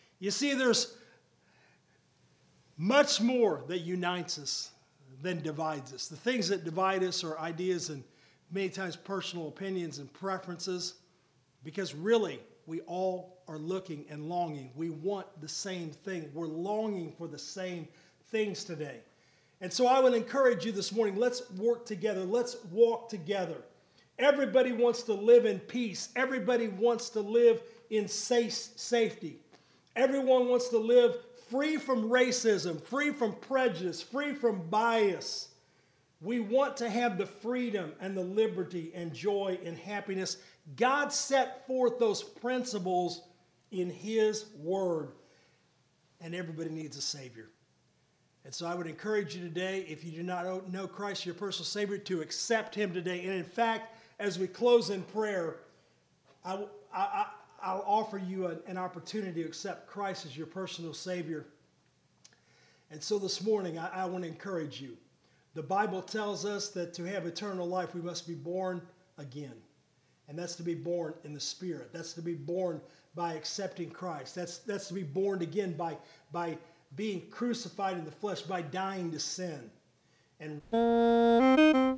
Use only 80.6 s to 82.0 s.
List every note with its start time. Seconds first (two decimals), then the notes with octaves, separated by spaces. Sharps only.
80.73 A#3
81.40 C4
81.57 D#4
81.74 C4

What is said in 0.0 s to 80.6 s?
You see, there's much more that unites us than divides us. The things that divide us are ideas and many times personal opinions and preferences, because really, we all are looking and longing. We want the same thing. We're longing for the same things today. And so I would encourage you this morning let's work together, let's walk together. Everybody wants to live in peace. Everybody wants to live in safe, safety. Everyone wants to live free from racism, free from prejudice, free from bias. We want to have the freedom and the liberty and joy and happiness. God set forth those principles in His Word, and everybody needs a Savior. And so I would encourage you today, if you do not know Christ, your personal Savior, to accept Him today. And in fact, as we close in prayer, I, I, I'll offer you an, an opportunity to accept Christ as your personal Savior. And so this morning, I, I want to encourage you. The Bible tells us that to have eternal life, we must be born again. And that's to be born in the Spirit. That's to be born by accepting Christ. That's, that's to be born again by, by being crucified in the flesh, by dying to sin and